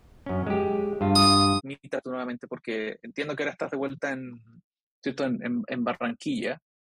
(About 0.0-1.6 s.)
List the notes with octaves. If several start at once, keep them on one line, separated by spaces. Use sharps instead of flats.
F#2 C#4
G#3 G4
G2 F4
D#6